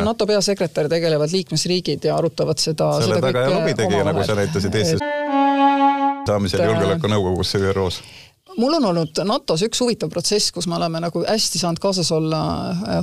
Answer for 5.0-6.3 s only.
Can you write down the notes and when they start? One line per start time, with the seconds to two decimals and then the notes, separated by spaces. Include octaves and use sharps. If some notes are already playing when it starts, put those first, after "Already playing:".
Already playing: D4
5.29 C#4